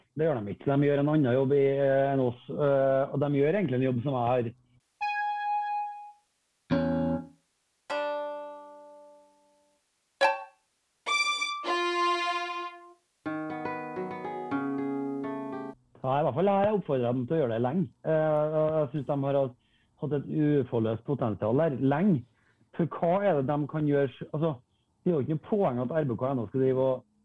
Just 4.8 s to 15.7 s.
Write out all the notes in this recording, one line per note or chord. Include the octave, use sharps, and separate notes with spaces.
G#5
E2 C#4
G3 D4
C#5 G5 A5
D6
F4
D#3
B3
B4
F#3
B3
G#4
C#3
G#4
A3
G4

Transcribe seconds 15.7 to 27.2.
ja, i hvert fall har jeg oppfordra dem til å gjøre det lenge. Eh, jeg syns de har hatt- et uforløst potensial der lenge. For hva er det de kan gjøre altså, Det er jo ikke noe poeng at RBK ennå skal drive og